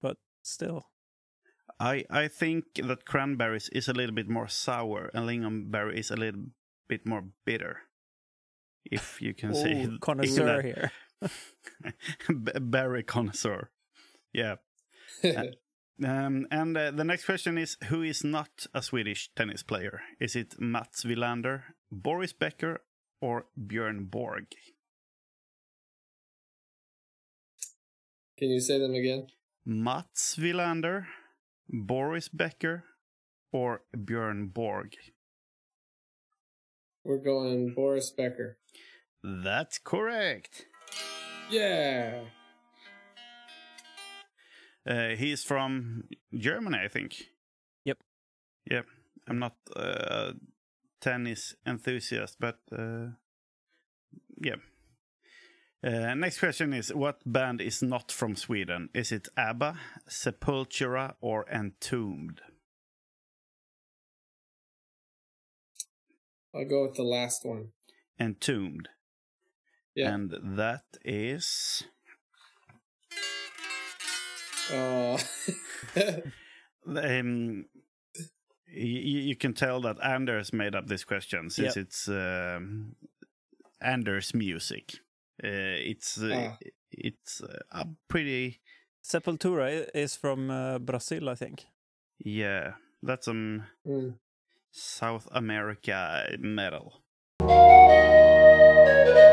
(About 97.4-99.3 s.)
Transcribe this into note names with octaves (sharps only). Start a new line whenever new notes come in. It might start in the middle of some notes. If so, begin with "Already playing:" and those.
Already playing: D#2 F#3
F5
F#5
D#5
C#5
B4
D#5